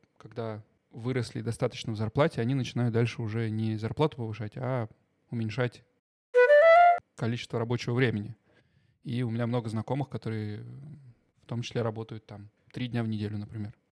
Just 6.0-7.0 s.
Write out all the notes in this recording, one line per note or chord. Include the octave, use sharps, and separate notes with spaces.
B4
D5
E5
F5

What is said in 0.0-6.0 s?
когда выросли достаточно в зарплате, они начинают дальше уже не зарплату повышать, а уменьшать